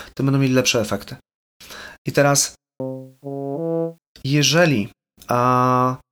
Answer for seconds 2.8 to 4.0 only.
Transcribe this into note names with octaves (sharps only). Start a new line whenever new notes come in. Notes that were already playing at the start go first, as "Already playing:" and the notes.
Already playing: C3
C#3
E3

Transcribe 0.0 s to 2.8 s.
tym będą mieli lepsze efekty. I teraz,